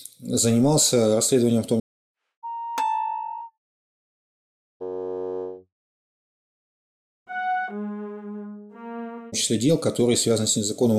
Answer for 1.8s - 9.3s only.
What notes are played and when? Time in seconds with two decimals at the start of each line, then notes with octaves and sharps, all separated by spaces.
2.43 A#5
2.78 A5
4.81 F#2
7.29 F#5
7.72 G#3
8.73 A#3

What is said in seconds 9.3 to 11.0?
числе дел, которые связаны с незаконным